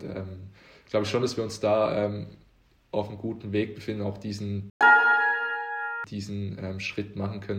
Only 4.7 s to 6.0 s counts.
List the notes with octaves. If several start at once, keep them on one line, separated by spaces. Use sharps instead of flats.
A#4 G#5